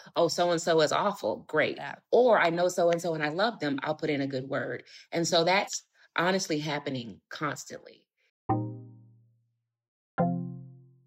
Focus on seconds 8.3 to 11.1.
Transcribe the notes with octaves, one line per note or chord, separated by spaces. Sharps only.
A#2 G3 C4 D#4
C3 F3 C4 F4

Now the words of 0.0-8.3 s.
Oh, so and so is awful. Great. Yeah. Or I know so and so and I love them. I'll put in a good word. And so that's honestly happening constantly.